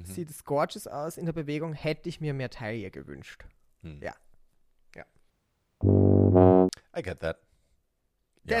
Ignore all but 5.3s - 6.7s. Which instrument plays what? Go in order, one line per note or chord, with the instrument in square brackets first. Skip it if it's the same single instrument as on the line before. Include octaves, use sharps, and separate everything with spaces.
[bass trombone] G1 [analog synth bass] G2
[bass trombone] F#2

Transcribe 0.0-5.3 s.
Sieht es gorgeous aus. In der Bewegung hätte ich mir mehr Taille gewünscht. Mhm. Ja. Ja.